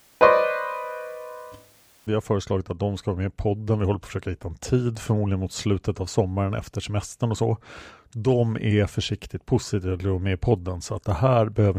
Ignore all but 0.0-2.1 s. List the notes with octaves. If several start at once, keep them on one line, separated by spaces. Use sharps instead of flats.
B4 C5 D5 D#5 C6 C#6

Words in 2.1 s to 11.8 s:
Vi har föreslagit att de ska vara med i podden. Vi håller på att försöka hitta en tid, förmodligen mot slutet av sommaren efter semestern och så. De är försiktigt positiva till att vara med i podden så att det här behöver